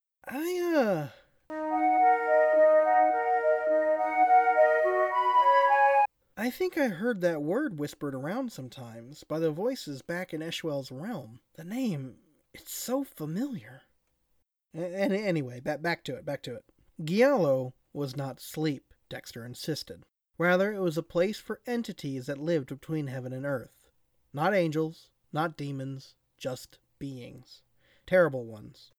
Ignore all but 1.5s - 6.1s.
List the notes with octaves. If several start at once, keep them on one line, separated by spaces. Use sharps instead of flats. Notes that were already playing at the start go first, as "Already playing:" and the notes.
Already playing: D#4
F#5
A#4
D#5
D#4
F#5
A#4
D#5
D#4
F#5
A#4
D#5
F#4
B5
C#5
G#5